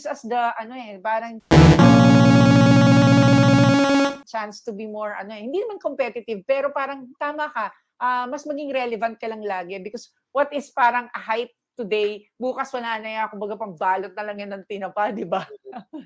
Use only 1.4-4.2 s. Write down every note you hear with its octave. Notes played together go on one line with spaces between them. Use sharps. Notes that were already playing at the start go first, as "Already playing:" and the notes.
D#2 D3 E3
C2 A#2 F3 C#4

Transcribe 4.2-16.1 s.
chance to be more ano eh, hindi naman competitive pero parang tama ka, uh, mas maging relevant ka lang lagi because what is parang a hype today, bukas wala na yan, kumbaga pang balot na lang yan ng tinapa, di ba?